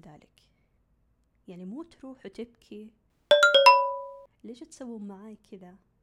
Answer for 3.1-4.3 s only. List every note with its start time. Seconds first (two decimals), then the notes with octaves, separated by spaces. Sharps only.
3.31 D5
3.43 F6
3.54 C#5
3.66 B5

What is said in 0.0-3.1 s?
ذلك. يعني مو تروح وتبكي